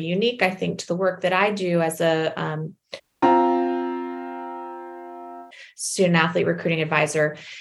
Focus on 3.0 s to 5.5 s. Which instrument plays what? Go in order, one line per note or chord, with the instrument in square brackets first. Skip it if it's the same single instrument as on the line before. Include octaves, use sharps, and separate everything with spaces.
[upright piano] C4 F4 A#5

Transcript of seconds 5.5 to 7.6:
student athlete recruiting advisor